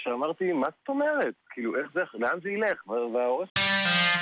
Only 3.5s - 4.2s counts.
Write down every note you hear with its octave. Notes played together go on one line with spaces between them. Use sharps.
G3
F3